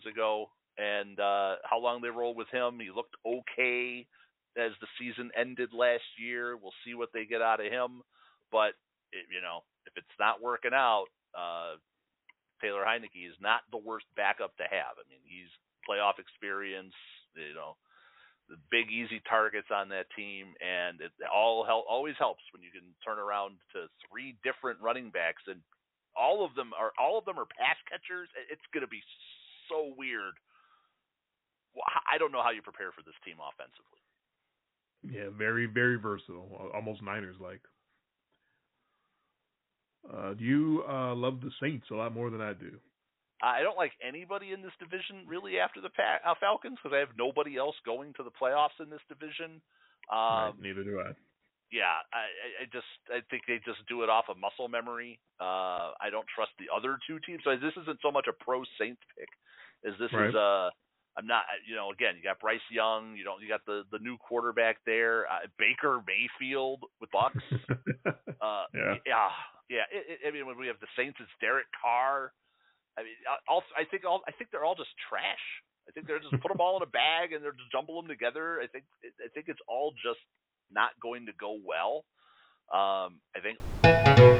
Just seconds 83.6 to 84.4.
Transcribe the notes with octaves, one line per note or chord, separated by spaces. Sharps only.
E3
C#3
B2